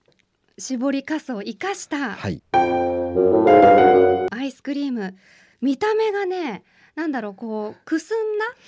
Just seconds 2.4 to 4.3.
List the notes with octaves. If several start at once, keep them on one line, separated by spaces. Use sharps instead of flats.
F2 G5
F#2
A2
G#2 F5
G2 F5
F#2 F#5
F#2